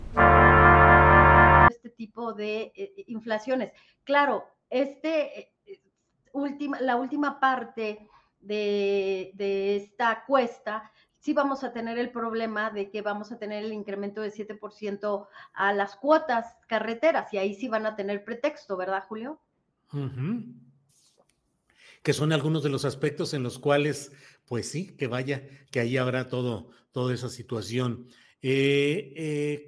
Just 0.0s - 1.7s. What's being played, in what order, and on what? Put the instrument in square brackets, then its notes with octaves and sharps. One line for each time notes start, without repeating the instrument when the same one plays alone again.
[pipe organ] D#2 D3 G3 A#3 F4